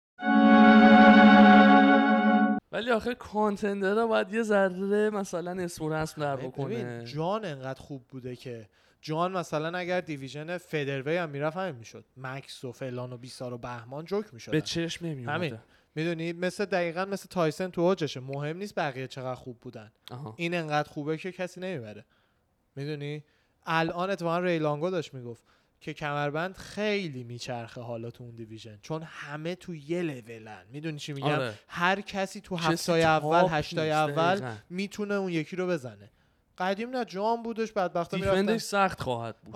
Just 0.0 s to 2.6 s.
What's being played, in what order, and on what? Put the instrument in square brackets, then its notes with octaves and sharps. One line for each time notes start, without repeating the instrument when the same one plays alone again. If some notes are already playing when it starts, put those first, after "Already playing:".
[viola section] G#3 A3 C#4 F#5